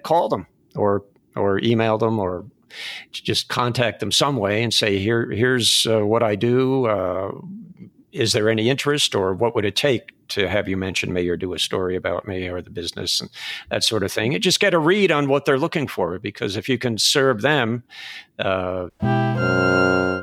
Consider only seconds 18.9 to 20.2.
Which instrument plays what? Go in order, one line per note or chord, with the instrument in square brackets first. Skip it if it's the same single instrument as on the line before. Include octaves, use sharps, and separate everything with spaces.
[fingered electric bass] B2 G#3 [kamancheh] E4 G4
[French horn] F#2 [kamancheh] C5 F6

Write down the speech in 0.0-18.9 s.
call them or or email them or just contact them some way and say here here's what I do is there any interest or what would it take to have you mention me or do a story about me or the business? And that sort of thing. And just get a read on what they're looking for because if you can serve them uh,